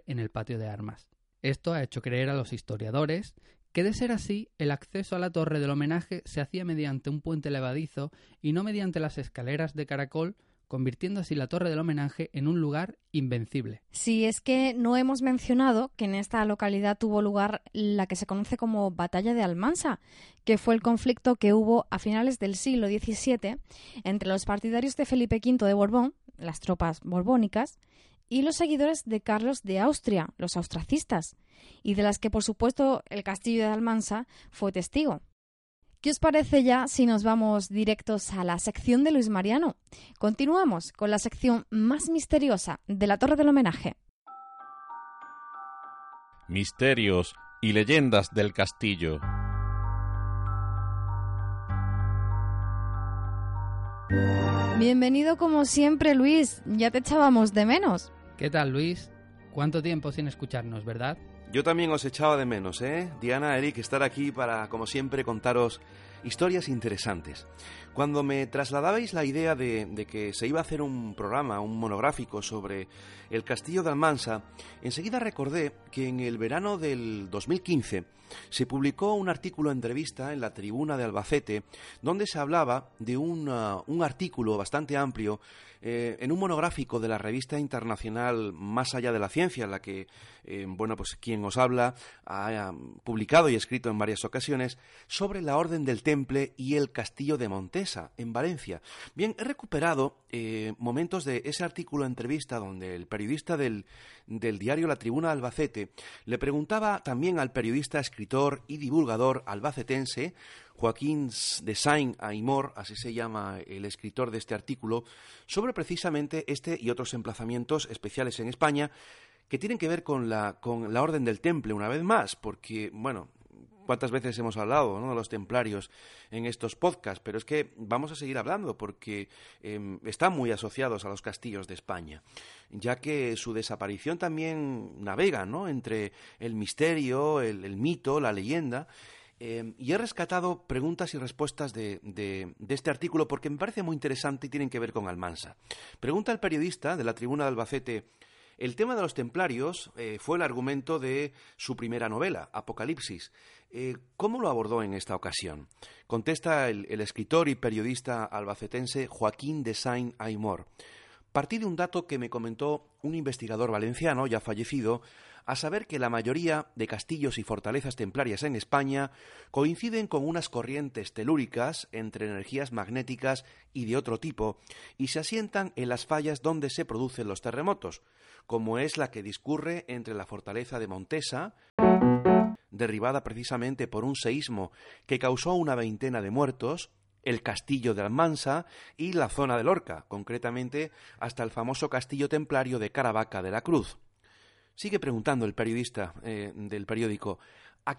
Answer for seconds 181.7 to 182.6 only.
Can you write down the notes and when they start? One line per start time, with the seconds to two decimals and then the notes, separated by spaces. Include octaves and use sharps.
181.79 F#3 A3
182.01 B2
182.25 F#3 A3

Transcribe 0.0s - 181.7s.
en el patio de armas. Esto ha hecho creer a los historiadores que de ser así, el acceso a la torre del homenaje se hacía mediante un puente levadizo y no mediante las escaleras de caracol convirtiendo así la Torre del Homenaje en un lugar invencible. Si es que no hemos mencionado que en esta localidad tuvo lugar la que se conoce como Batalla de Almansa, que fue el conflicto que hubo a finales del siglo XVII entre los partidarios de Felipe V de Borbón, las tropas borbónicas, y los seguidores de Carlos de Austria, los austracistas, y de las que por supuesto el castillo de Almansa fue testigo. ¿Qué os parece ya si nos vamos directos a la sección de Luis Mariano? Continuamos con la sección más misteriosa de la Torre del Homenaje. Misterios y leyendas del castillo. Bienvenido como siempre Luis, ya te echábamos de menos. ¿Qué tal Luis? ¿Cuánto tiempo sin escucharnos, verdad? Yo también os echaba de menos, ¿eh? Diana, Eric, estar aquí para, como siempre, contaros historias interesantes. Cuando me trasladabais la idea de, que se iba a hacer un programa, un monográfico sobre el castillo de Almansa, enseguida recordé que en el verano del 2015 se publicó un artículo entrevista en la tribuna de Albacete donde se hablaba de un, uh, un artículo bastante amplio eh, en un monográfico de la revista internacional Más allá de la ciencia, en la que, eh, bueno, pues quien os habla ha um, publicado y escrito en varias ocasiones sobre la Orden del Y el Castillo de Montesa, en Valencia. Bien, he recuperado eh, momentos de ese artículo entrevista donde el periodista del, del diario La Tribuna Albacete le preguntaba también al periodista, escritor y divulgador albacetense Joaquín de Saint Aymor, así se llama el escritor de este artículo, sobre precisamente este y otros emplazamientos especiales en España que tienen que ver con la, con la Orden del Temple, una vez más, porque, bueno, cuántas veces hemos hablado de los templarios en estos podcasts, pero es que vamos a seguir hablando porque em, están muy asociados a los castillos de España, ya que su desaparición también navega ¿no? entre el misterio, el mito, la leyenda, Em, y he rescatado preguntas y respuestas de, este artículo porque me parece muy interesante y tienen que ver con Almansa. Pregunta el periodista de la tribuna de Albacete. El tema de los templarios eh, fue el argumento de su primera novela, Apocalipsis. Eh, ¿Cómo lo abordó en esta ocasión? Contesta el, el escritor y periodista albacetense Joaquín de Saint Aymor. Partí de un dato que me comentó un investigador valenciano ya fallecido, a saber que la mayoría de castillos y fortalezas templarias en España coinciden con unas corrientes telúricas entre energías magnéticas y de otro tipo, y se asientan en las fallas donde se producen los terremotos, como es la que discurre entre la fortaleza de Montesa,